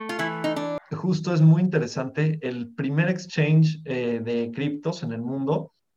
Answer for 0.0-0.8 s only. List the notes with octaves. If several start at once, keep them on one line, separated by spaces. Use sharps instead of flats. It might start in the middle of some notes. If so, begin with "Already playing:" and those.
Already playing: A3
F4
E3 E4
D#4
D4